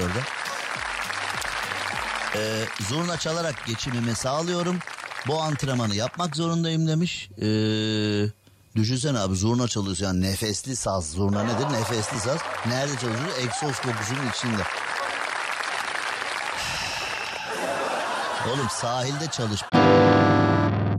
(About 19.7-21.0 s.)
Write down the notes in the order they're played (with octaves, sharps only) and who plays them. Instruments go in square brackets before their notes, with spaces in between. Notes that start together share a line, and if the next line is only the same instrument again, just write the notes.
[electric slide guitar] E2 G#2 F4 [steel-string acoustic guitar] C3 D#3 B3 [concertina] D4 E4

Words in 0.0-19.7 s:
orada. Ee, zurna çalarak geçimimi sağlıyorum. Bu antrenmanı yapmak zorundayım demiş. Ee, düşünsene abi zurna çalıyorsun yani nefesli saz. Zurna nedir? Nefesli saz. Nerede çalışıyor? Egzoz kokusunun içinde. Oğlum sahilde çalış